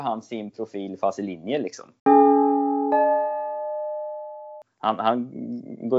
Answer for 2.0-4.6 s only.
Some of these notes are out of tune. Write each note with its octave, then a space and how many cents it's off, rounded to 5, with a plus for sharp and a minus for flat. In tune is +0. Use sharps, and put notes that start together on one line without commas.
C#4 +30 G#4 +45 G5 +45
D#5 -45 A5 -40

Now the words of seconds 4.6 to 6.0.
Han, han går